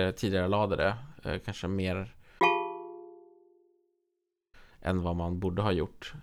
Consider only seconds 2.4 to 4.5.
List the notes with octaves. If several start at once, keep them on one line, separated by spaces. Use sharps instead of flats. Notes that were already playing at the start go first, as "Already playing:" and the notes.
F4 G4 G#4 F5 A5 C#6